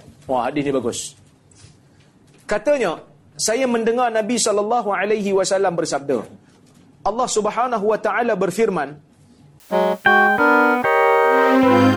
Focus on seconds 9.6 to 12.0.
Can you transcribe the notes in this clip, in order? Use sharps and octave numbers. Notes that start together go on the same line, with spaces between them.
F#3 G#3
G#3 F#4 G5
B3 D4 A#4
G4 A#4 C#5 D#5
C4
G#2 C4 F4 B4 G6